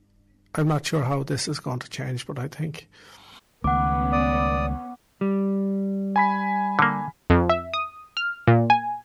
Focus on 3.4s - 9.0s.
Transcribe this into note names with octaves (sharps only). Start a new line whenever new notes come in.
C#2 D#3 A3 B3 C#4 F#5 D6
D5 D#6
G3
G#5 B5 B6
D3 A#3
F2
E5
D#6
F6
A#2
G#5